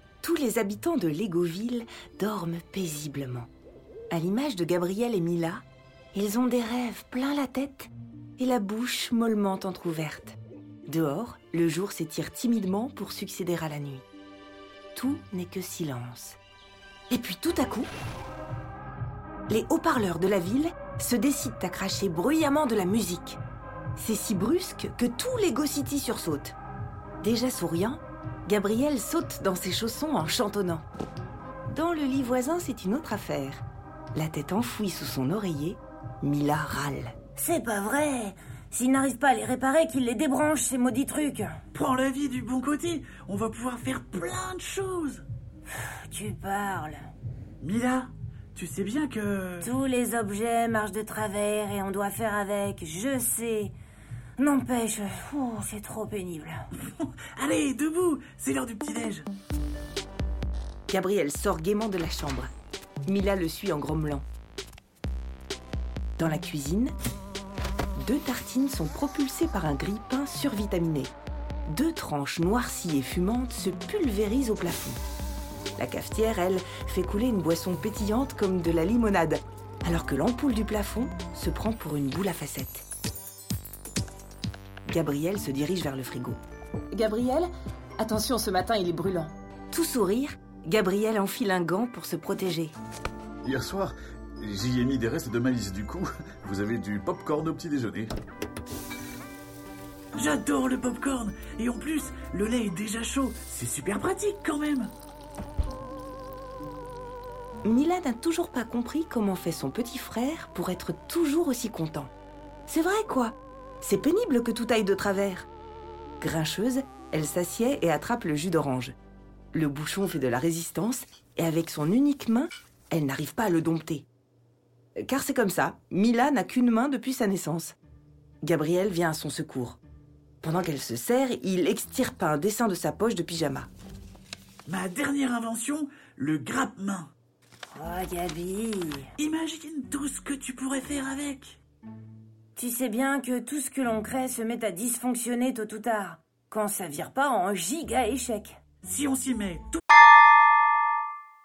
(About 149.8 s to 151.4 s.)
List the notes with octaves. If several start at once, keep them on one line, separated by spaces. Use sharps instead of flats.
A5 A#5 D6 A6 C7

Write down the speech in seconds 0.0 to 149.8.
tous les habitants de Légoville dorment paisiblement. À l'image de Gabriel et Mila, ils ont des rêves plein la tête et la bouche mollement entr'ouverte. Dehors, le jour s'étire timidement pour succéder à la nuit. Tout n'est que silence. Et puis tout à coup, les haut-parleurs de la ville se décident à cracher bruyamment de la musique. C'est si brusque que tous les Go-City sursautent. Déjà souriant, Gabriel saute dans ses chaussons en chantonnant. Dans le lit voisin, c'est une autre affaire. La tête enfouie sous son oreiller, Mila râle. C'est pas vrai S'il n'arrive pas à les réparer, qu'il les débranche, ces maudits trucs Prends la vie du bon côté, on va pouvoir faire plein de choses. Tu parles. Mila, tu sais bien que... Tous les objets marchent de travers et on doit faire avec, je sais. N'empêche, c'est trop pénible. Allez, debout, c'est l'heure du petit-déj. Gabriel sort gaiement de la chambre. Mila le suit en grommelant. Dans la cuisine, deux tartines sont propulsées par un grille-pain survitaminé. Deux tranches noircies et fumantes se pulvérisent au plafond. La cafetière, elle, fait couler une boisson pétillante comme de la limonade, alors que l'ampoule du plafond se prend pour une boule à facettes. Gabriel se dirige vers le frigo. Gabriel, attention, ce matin il est brûlant. Tout sourire, Gabriel enfile un gant pour se protéger. Hier soir, j'y ai mis des restes de maïs. Du coup, vous avez du popcorn au petit déjeuner. J'adore le popcorn. Et en plus, le lait est déjà chaud. C'est super pratique quand même. Mila n'a toujours pas compris comment fait son petit frère pour être toujours aussi content. C'est vrai quoi? C'est pénible que tout aille de travers. Grincheuse, elle s'assied et attrape le jus d'orange. Le bouchon fait de la résistance et avec son unique main, elle n'arrive pas à le dompter. Car c'est comme ça, Mila n'a qu'une main depuis sa naissance. Gabriel vient à son secours. Pendant qu'elle se sert, il extirpe un dessin de sa poche de pyjama. Ma dernière invention, le grappe-main. Oh, Gabi. Imagine tout ce que tu pourrais faire avec. Tu sais bien que tout ce que l'on crée se met à dysfonctionner tôt ou tard. Quand ça vire pas en giga échec. Si on s'y met tous